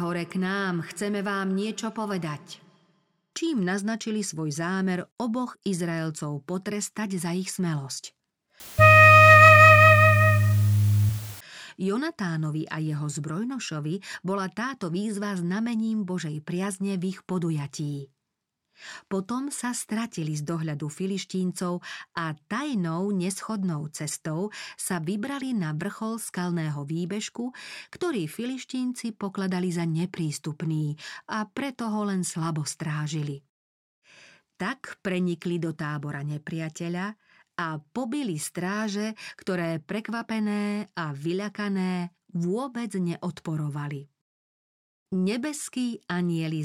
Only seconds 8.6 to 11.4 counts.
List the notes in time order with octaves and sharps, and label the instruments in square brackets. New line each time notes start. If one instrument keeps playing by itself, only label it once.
[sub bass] G#2 [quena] D#5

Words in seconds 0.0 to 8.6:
hore k nám, chceme vám niečo povedať. Čím naznačili svoj zámer oboch Izraelcov potrestať za ich smelosť.